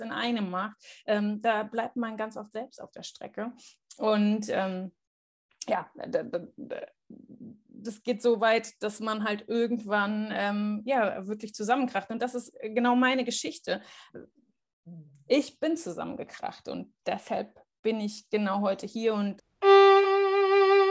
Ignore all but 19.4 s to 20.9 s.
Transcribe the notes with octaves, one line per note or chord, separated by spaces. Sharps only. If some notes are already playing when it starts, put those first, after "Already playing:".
G4
G4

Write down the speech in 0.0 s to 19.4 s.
in einem macht. Ähm, da bleibt man ganz oft selbst auf der Strecke. Und ähm, ja, das geht so weit, dass man halt irgendwann ähm, ja wirklich zusammenkracht. Und das ist genau meine Geschichte. Ich bin zusammengekracht und deshalb bin ich genau heute hier und